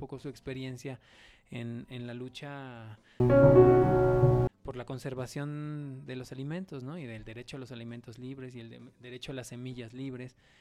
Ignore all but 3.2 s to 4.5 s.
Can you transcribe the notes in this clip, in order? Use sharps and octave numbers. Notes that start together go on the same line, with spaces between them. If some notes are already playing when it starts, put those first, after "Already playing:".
Already playing: B2
C#4
B1
F#4
F#3
B1